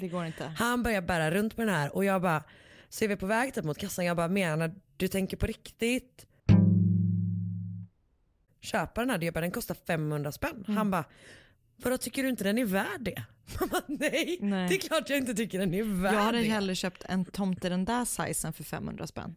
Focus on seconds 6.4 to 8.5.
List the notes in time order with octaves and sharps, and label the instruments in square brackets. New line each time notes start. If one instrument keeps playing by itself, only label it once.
[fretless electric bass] G#2 F3 G3